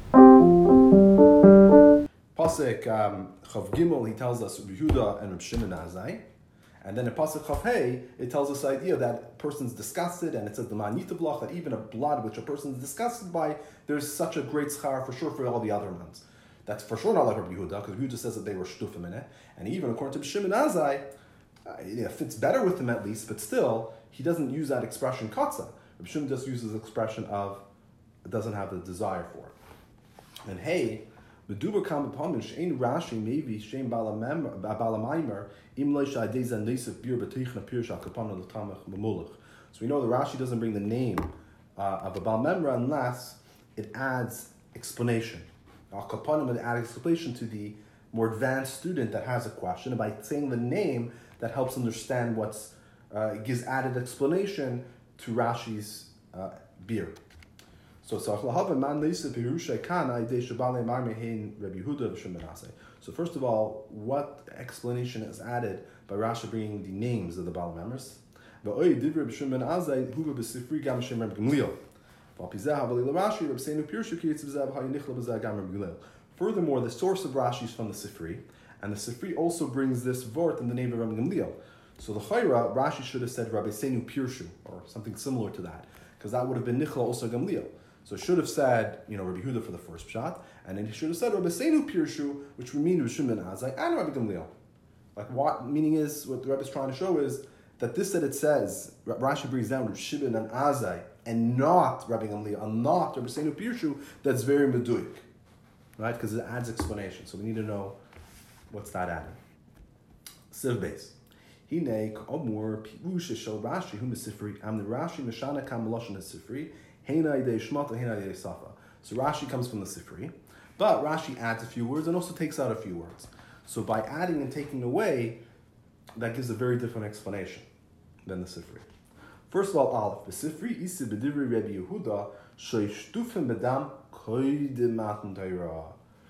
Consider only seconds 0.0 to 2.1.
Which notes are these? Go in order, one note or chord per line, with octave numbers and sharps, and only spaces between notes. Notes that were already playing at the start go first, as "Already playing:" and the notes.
C4 G4
F3
C4 G4
G3
D4 A4
G3
D4 A4